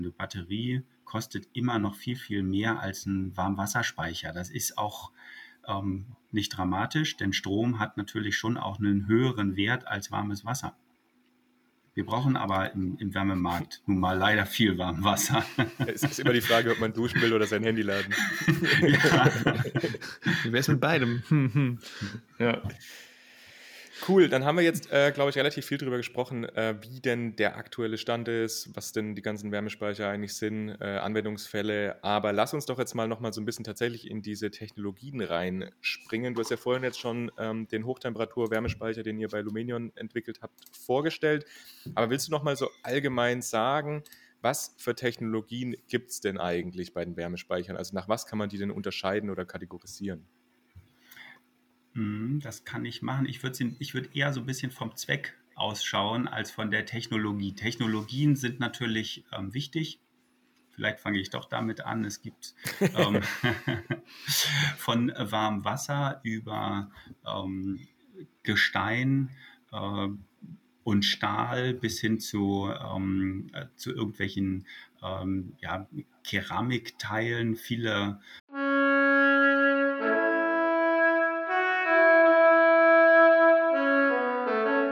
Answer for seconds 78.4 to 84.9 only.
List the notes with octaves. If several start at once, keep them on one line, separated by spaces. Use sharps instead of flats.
C#4
A3 C#4 E4
F#4
E4
E4
C#4
B3
A3
C#4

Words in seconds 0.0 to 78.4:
Eine Batterie kostet immer noch viel, viel mehr als ein Warmwasserspeicher. Das ist auch ähm, nicht dramatisch, denn Strom hat natürlich schon auch einen höheren Wert als warmes Wasser. Wir brauchen aber im, im Wärmemarkt nun mal leider viel Warmwasser. Es ist immer die Frage, ob man duschen will oder sein Handy laden. ja. Wie wäre es mit beidem? ja. Cool, dann haben wir jetzt, äh, glaube ich, relativ viel darüber gesprochen, äh, wie denn der aktuelle Stand ist, was denn die ganzen Wärmespeicher eigentlich sind, äh, Anwendungsfälle. Aber lass uns doch jetzt mal noch mal so ein bisschen tatsächlich in diese Technologien reinspringen. Du hast ja vorhin jetzt schon ähm, den Hochtemperatur-Wärmespeicher, den ihr bei Luminion entwickelt habt, vorgestellt. Aber willst du noch mal so allgemein sagen, was für Technologien gibt es denn eigentlich bei den Wärmespeichern? Also nach was kann man die denn unterscheiden oder kategorisieren? Mhm, das kann ich machen. Ich würde würd eher so ein bisschen vom Zweck ausschauen als von der Technologie. Technologien sind natürlich ähm, wichtig. Vielleicht fange ich doch damit an. Es gibt ähm, von warmem Wasser über ähm, Gestein äh, und Stahl bis hin zu, ähm, äh, zu irgendwelchen ähm, ja, Keramikteilen, viele